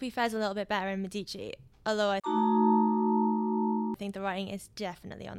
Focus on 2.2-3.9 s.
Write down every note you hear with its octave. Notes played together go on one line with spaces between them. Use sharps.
A3 D#4 F#4 A5 A#5 D6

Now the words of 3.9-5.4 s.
think the writing is definitely on